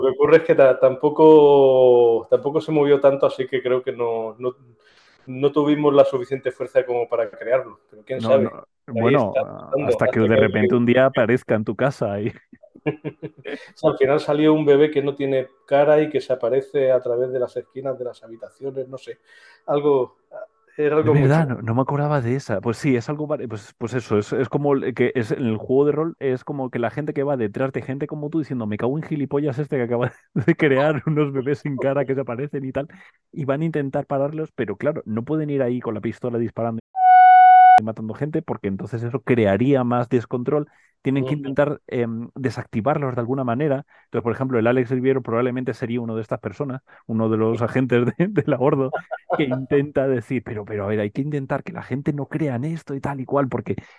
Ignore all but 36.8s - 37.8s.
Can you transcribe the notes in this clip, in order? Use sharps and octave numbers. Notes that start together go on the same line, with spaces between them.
F#5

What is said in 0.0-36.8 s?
Lo que ocurre es que tampoco, tampoco se movió tanto, así que creo que no, no tuvimos la suficiente fuerza como para crearlo. Pero quién sabe. Bueno, hasta que de repente un día aparezca en tu casa y... al final salió un bebé que no tiene cara y que se aparece a través de las esquinas de las habitaciones, no sé. Algo, era algo verdad, no, me acordaba de esa. Pues sí, es algo, pues, pues eso, es, es como que es en el juego de rol, es como que la gente que va detrás de gente como tú diciendo, me cago en gilipollas este que acaba de crear unos bebés sin cara que se aparecen y tal, y van a intentar pararlos, pero claro, no pueden ir ahí con la pistola disparando